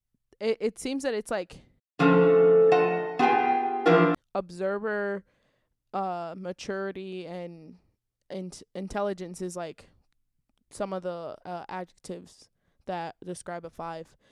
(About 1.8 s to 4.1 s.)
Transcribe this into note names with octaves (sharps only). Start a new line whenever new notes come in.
D3 F3 A3 C#4 A4
F4 D#5 F#5 A5
B3 F4 G4 G#4 G5 G#5
E3 F3 D4 E4 F4 A#4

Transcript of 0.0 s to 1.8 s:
it it seems that it's like